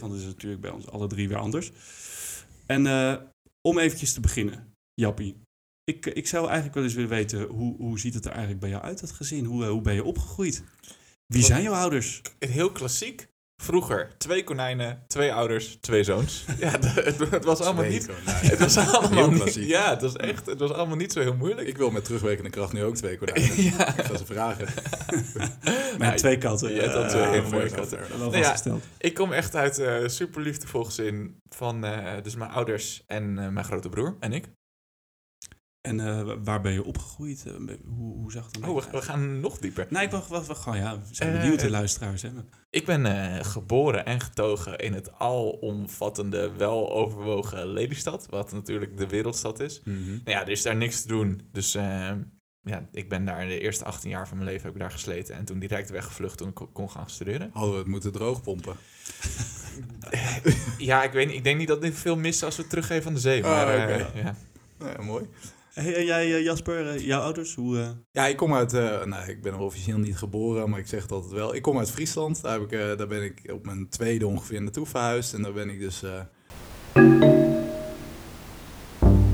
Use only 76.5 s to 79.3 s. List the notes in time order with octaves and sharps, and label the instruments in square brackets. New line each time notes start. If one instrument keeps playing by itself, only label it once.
[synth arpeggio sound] C#3 [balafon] A#3 E4 F#4
[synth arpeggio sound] D3 [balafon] D#5
[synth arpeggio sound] A#1 G2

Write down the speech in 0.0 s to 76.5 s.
Want het is natuurlijk bij ons alle drie weer anders. En eh, om eventjes te beginnen, Jappie. Ik, ik zou eigenlijk wel eens willen weten, hoe, hoe ziet het er eigenlijk bij jou uit, dat gezin? Hoe, eh, hoe ben je opgegroeid? Wie zijn jouw ouders? Heel klassiek. Vroeger, twee konijnen, twee ouders, twee zoons. Ja, de- het, het was allemaal Twee niet... konijnen. Het was allemaal niet... klassiek. Ja, het was echt... Het was allemaal niet zo heel moeilijk. Ik wil met terugwerkende kracht nu ook twee konijnen. ja. Ik ga ze vragen. Mijn Nou, twee katten. je hebt al Eh, twee ja, hele wel mooie katten. Nou ja, vastgesteld. Ik kom echt uit een super liefdevol gezin van eh, dus mijn ouders en eh, mijn grote broer en ik. En eh, waar ben je opgegroeid? Eh, hoe, hoe zag het er Oh, we, we gaan nog dieper. Nee, ik wacht, wacht, wacht gewoon, ja, we zijn Eh, benieuwd de luisteraars. Hè? Ik ben eh, geboren en getogen in het alomvattende, weloverwogen Lelystad. Wat natuurlijk de wereldstad is. Mhm. Nou ja, er is daar niks te doen. Dus ja, ik ben daar de eerste 18 jaar van mijn leven heb ik daar gesleten. En toen direct weggevlucht toen ik ko- kon gaan studeren. Hadden we het moeten droogpompen. Ja, ik weet niet. Ik denk niet dat dit veel mist als we het teruggeven aan de zee. Oh, Maar eh, oké. ja. Ja, mooi. Hey, en jij, eh, Jasper, eh, jouw ouders, hoe... eh, Ja, ik kom uit, eh, nou, ik ben er officieel niet geboren, maar ik zeg het altijd wel. Ik kom uit Friesland. Daar, heb ik, daar ben ik op mijn tweede ongeveer naartoe verhuisd. En daar ben ik dus eh,